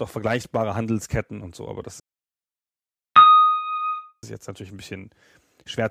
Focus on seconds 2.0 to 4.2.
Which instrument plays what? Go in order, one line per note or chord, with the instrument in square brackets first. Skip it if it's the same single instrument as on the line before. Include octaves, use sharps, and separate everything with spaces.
[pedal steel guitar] D#6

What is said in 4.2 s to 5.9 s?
ist jetzt natürlich ein bisschen schwer